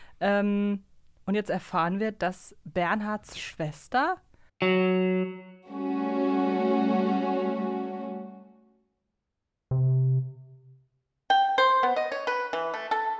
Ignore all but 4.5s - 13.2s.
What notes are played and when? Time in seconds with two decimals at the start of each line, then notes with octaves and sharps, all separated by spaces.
4.62 F#3
5.68 G3 A3 C#4 F#4
9.71 C3
11.30 G5
11.58 C5
11.83 B3
11.96 D#5
12.12 C#5
12.27 B4
12.53 E3
12.74 A3
12.91 A4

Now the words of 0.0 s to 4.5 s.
Ähm, und jetzt erfahren wir, dass Bernhards Schwester